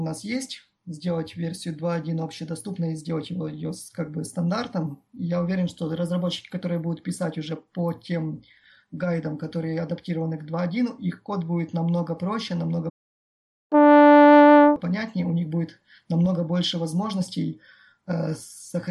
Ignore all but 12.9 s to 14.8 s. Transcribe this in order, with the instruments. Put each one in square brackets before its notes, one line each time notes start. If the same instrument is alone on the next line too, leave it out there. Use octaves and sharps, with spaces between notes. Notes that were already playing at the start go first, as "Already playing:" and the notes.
[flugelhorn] D4